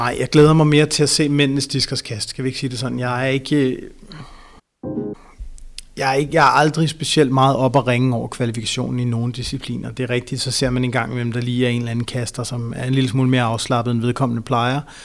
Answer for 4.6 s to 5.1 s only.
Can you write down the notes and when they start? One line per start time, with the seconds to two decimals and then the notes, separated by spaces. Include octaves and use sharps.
4.83 C#2 C3 D#3 C4
4.96 G#3